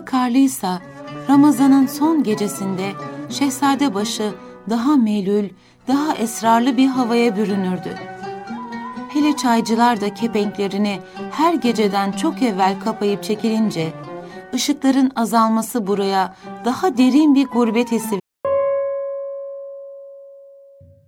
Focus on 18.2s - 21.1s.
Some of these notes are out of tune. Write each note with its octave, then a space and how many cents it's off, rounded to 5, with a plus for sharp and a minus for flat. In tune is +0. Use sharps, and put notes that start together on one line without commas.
C#5 +0 C6 +0